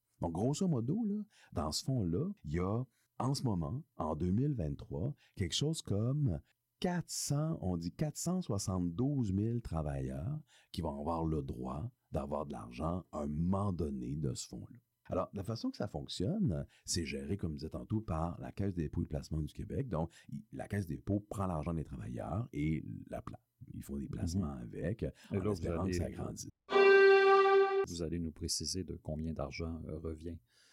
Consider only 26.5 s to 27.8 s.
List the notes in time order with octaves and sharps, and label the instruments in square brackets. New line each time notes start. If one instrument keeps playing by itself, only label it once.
[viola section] G4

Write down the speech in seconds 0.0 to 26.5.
Donc, grosso modo, là, dans ce fonds-là, il y a en ce moment, en 2023, quelque chose comme 400, on dit 472 000 travailleurs qui vont avoir le droit d'avoir de l'argent à un moment donné de ce fonds-là. Alors, la façon que ça fonctionne, c'est géré, comme je disais tantôt, par la Caisse des dépôts et placement du Québec. Donc, la Caisse des dépôts prend l'argent des travailleurs et la place. Ils font des placements avec, Et en là, espérant que ça grandisse.